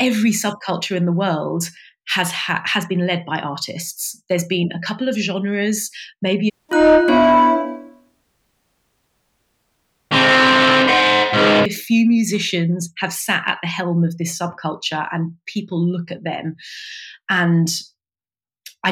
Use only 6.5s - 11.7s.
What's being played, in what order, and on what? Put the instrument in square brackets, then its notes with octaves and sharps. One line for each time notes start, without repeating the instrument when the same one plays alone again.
[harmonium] D#4 [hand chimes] F4 F#6
[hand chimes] B3 D4 C#5 [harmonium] E4
[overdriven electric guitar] D3 C4
C5 F#5
C#2 G#2